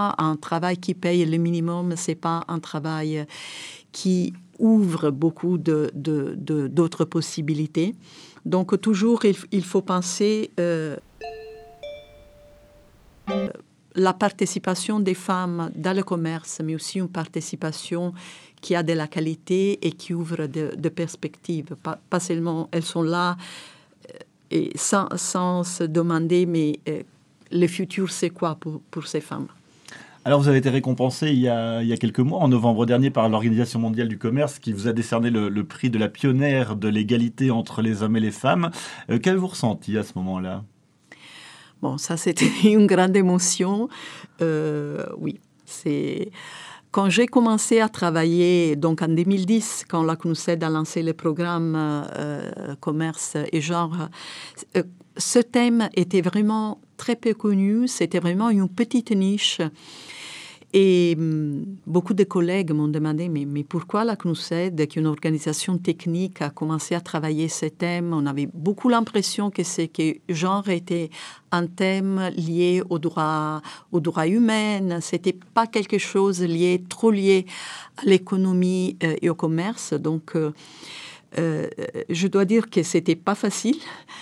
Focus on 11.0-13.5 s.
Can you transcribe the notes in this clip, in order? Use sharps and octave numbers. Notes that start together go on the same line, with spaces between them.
A4 F5
D5
G3 G#3 G4 C5 D5 E5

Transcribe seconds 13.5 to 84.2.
la participation des femmes dans le commerce, mais aussi une participation qui a de la qualité et qui ouvre de, perspectives. Pas, seulement elles sont là euh, et sans, sans se demander, mais euh, le futur, c'est quoi pour, ces femmes? Alors, vous avez été récompensé il y, a, il y a quelques mois, en novembre dernier, par l'Organisation mondiale du commerce, qui vous a décerné le, prix de la pionnière de l'égalité entre les hommes et les femmes. Euh, qu'avez-vous ressenti à ce moment-là? Bon, ça, c'était une grande émotion. oui, c'est quand j'ai commencé à travailler, donc en 2010, quand la CNUSED a lancé le programme euh, commerce et genre, euh, ce thème était vraiment très peu connu, c'était vraiment une petite niche et hum, beaucoup de collègues m'ont demandé mais, pourquoi la CNUSED, qui est une organisation technique, a commencé à travailler ce thème? On avait beaucoup l'impression que c'est genre était un thème lié au droit, au droit humain. C'était pas quelque chose lié, trop lié à l'économie euh, et au commerce. Donc, euh, euh, je dois dire que c'était pas facile.